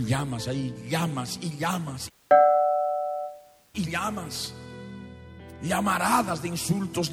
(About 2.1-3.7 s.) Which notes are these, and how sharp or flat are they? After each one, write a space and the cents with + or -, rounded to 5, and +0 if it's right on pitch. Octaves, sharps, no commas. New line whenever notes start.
D5 +0 F#5 +0 E6 +0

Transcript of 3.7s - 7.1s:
y llamas. Llamaradas de insultos,